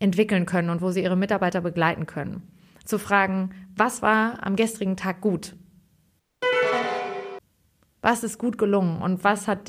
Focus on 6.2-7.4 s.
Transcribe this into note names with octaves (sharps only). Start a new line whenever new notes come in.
B4
A4
G#3
A#3
G3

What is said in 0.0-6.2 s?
entwickeln können und wo sie ihre Mitarbeiter begleiten können. Zu fragen, was war am gestrigen Tag gut?